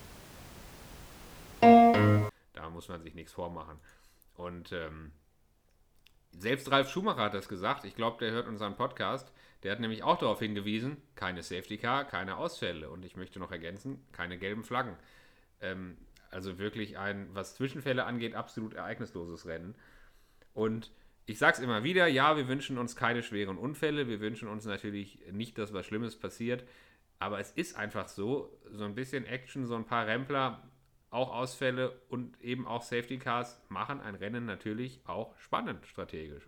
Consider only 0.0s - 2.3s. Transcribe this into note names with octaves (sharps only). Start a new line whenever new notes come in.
A#3
G#2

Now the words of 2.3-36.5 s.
da muss man sich nichts vormachen. Und ähm, selbst Ralf Schumacher hat das gesagt. Ich glaube, der hört unseren Podcast. Der hat nämlich auch darauf hingewiesen, keine Safety Car, keine Ausfälle. Und ich möchte noch ergänzen, keine gelben Flaggen. Ähm, also wirklich ein, was Zwischenfälle angeht, absolut ereignisloses Rennen. Und ich sage es immer wieder, ja, wir wünschen uns keine schweren Unfälle. Wir wünschen uns natürlich nicht, dass was Schlimmes passiert. Aber es ist einfach so, so ein bisschen Action, so ein paar Rempler auch Ausfälle und eben auch Safety Cars machen ein Rennen natürlich auch spannend strategisch.